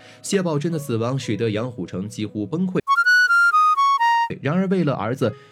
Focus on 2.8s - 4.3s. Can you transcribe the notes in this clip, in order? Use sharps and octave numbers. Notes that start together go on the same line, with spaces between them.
C#6
F6
F#6
F6
D#6
C#6
A#5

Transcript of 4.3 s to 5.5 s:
然而，为了儿子。